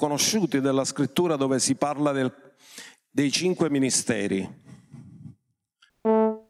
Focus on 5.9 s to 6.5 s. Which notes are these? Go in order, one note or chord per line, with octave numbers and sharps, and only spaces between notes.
A3